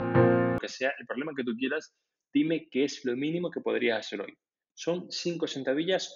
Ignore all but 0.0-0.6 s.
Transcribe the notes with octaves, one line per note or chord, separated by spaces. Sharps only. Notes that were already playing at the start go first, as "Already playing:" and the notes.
Already playing: A#2 F3 C4
A#2 F3 C4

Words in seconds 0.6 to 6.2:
que sea, el problema que tú quieras, dime qué es lo mínimo que podrías hacer hoy. ¿Son cinco sentadillas?